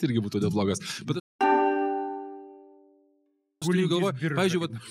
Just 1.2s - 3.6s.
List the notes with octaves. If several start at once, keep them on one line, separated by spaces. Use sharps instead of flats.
D4 G4